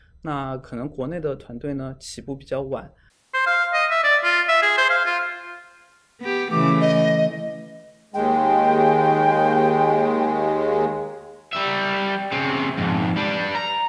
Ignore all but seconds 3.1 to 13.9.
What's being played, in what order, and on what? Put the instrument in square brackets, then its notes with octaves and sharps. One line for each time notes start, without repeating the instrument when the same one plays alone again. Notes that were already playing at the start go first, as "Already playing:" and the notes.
[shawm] C5
F5
D#5
E5
D5
F4
E5
G#4
C5
F5
F4
[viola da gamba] B3 G4
[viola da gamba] C#3 E3 A3 [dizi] D6
[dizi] D#5
[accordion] D#2 G#3 [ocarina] G5
[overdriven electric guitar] G3 E5
C#3 C4
F2 G#2
G3 D4
A#5